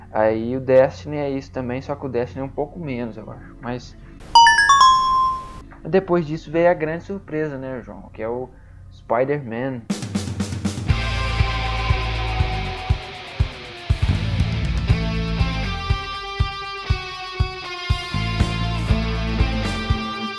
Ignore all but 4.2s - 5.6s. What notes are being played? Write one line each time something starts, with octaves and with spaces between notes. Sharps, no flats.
A#5
A6
G#6
C#6
C6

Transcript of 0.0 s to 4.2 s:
Aí o Destiny é isso também, só que o Destiny é um pouco menos, eu acho. Mas